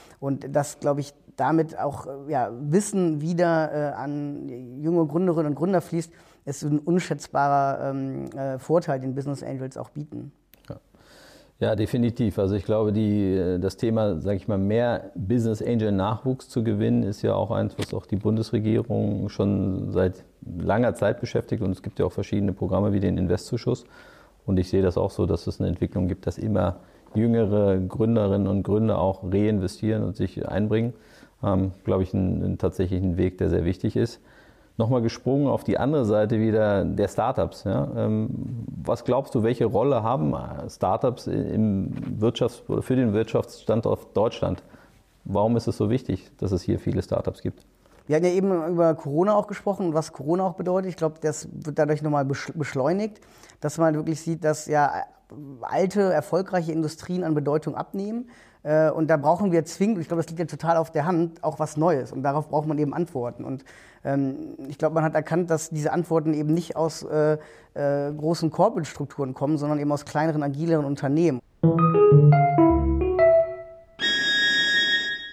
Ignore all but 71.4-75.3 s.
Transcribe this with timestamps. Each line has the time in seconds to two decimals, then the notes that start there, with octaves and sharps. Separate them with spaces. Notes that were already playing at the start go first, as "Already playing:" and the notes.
71.63 E3
71.79 D#6
71.94 G#4
72.12 D3
72.32 F5
72.58 E4
72.70 C#2
73.01 F#4
73.19 E5
74.01 G#6 A#6